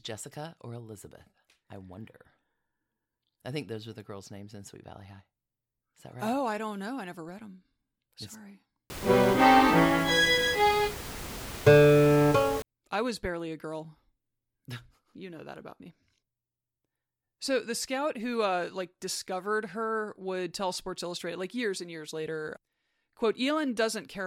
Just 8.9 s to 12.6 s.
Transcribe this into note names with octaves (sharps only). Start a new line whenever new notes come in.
B2 F#3 G3 B4
C4 C#4 D#4 G4 A4
E3 C#4
B4 G#6 B6
G#4
D3
C#4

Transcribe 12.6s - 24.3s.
I was barely a girl. you know that about me. So the scout who uh like discovered her would tell Sports Illustrated like years and years later, quote, Elin doesn't care